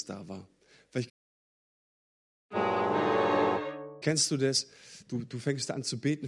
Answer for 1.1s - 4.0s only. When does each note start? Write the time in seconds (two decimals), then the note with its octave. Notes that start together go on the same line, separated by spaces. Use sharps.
2.54 G2 A#2 F#3 G#3
2.91 D3 D#4 C#5